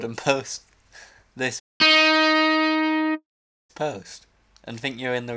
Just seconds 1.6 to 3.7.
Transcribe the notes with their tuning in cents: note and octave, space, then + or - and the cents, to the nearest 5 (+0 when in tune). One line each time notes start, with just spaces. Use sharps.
D#4 +10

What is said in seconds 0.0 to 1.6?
and post this